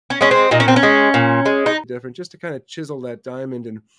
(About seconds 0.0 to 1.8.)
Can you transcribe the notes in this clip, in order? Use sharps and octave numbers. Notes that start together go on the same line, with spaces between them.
C#4
G#3 C#4
C4
A#2 D#4
C#4
C4
C#4
G#3
A#2
G#3
D#4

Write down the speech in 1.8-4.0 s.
different, just to kind of chisel that diamond and